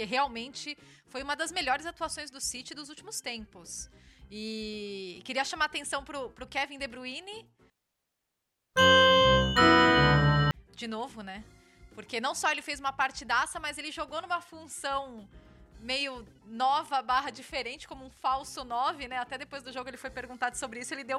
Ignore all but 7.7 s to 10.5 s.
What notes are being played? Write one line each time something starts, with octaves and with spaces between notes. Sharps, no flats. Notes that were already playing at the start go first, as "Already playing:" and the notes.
F#2 C5 G6 F#7
C2
F#2 B3 E4 E6 A#6
C#2 D3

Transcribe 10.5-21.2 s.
de novo, né? Porque não só ele fez uma partidaça, mas ele jogou numa função meio nova barra diferente, como um falso 9, né? Até depois do jogo ele foi perguntado sobre isso, ele deu